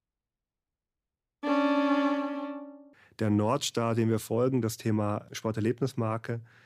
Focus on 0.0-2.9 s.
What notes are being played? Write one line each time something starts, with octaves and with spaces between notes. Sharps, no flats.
C#4 D4